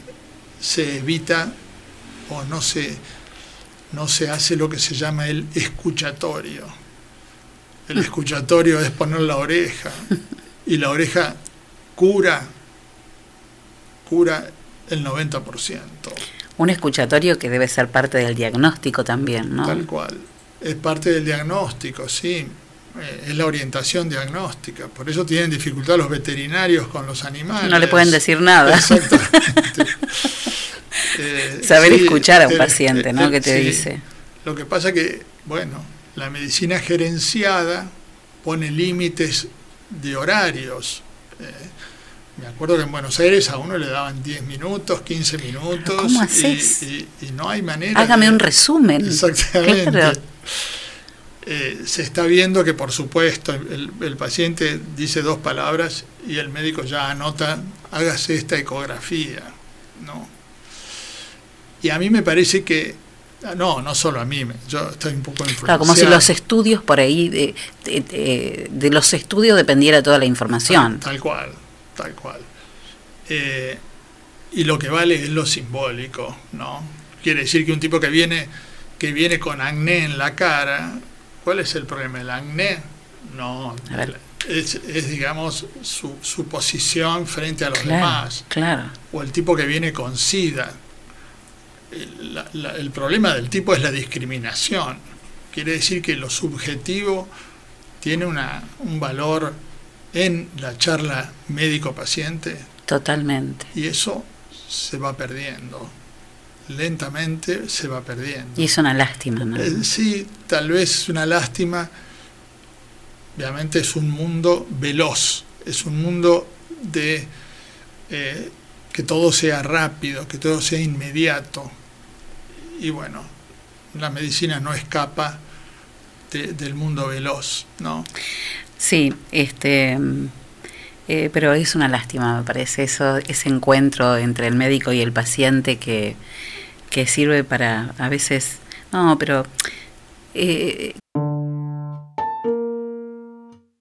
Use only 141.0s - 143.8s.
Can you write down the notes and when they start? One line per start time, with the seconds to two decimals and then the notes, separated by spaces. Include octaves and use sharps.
141.15 D3
142.18 A5
142.44 A#3